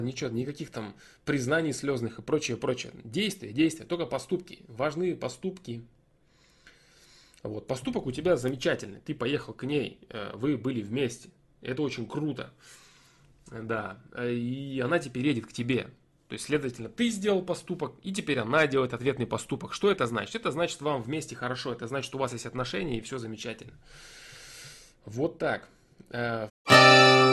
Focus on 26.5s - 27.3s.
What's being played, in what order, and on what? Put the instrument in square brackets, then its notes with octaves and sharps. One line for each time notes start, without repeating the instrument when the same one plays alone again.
[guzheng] C3 D#5 A5 [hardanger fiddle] D5 [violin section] D6 E6 D7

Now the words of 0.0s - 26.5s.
ничего, никаких там признаний слезных и прочее, прочее. Действия, действия, только поступки. Важны поступки. Вот, поступок у тебя замечательный. Ты поехал к ней, э, вы были вместе. Это очень круто. Да, и она теперь едет к тебе. То есть, следовательно, ты сделал поступок, и теперь она делает ответный поступок. Что это значит? Это значит, вам вместе хорошо, это значит, у вас есть отношения, и все замечательно. Вот так. Э,